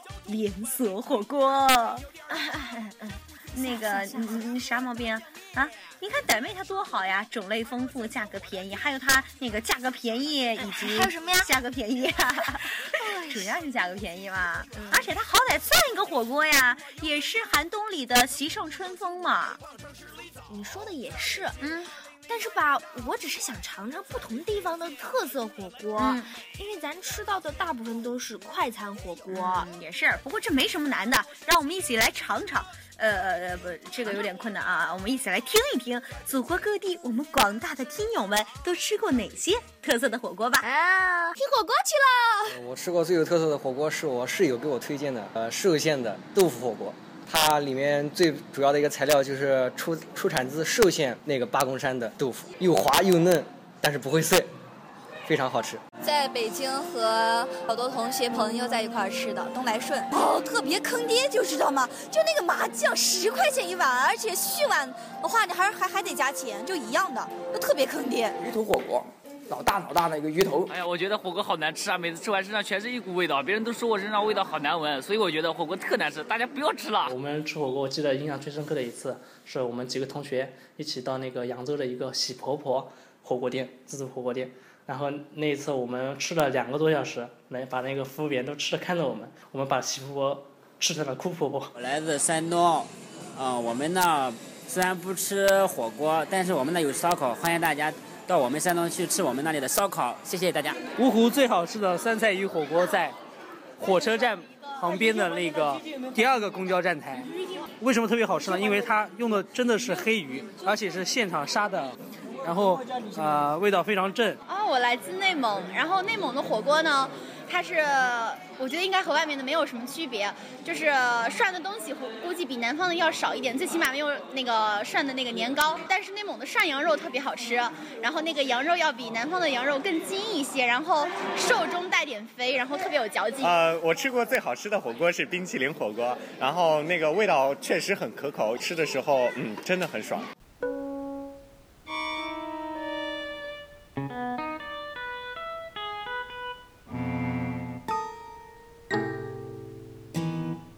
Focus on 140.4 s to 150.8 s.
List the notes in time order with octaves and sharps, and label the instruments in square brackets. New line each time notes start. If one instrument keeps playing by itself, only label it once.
[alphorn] C#4 [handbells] B4
[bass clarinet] D#4 [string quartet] B5 C#6 D6
[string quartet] E4
D5
[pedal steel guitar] C#3
B3
D#4
D5
B4
E5
G#4
B4
B4
[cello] F2 B2
[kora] A4 [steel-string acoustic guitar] A#4 [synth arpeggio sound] A5 D#6
[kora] A2 C3 G4 [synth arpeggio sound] G#4 A#6
[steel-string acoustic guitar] D#3 E3 B3